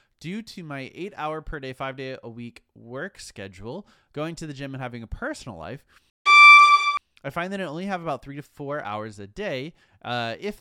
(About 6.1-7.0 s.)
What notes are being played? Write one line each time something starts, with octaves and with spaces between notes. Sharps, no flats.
D6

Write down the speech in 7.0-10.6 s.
I find that I only have about three to four hours a day, uh, if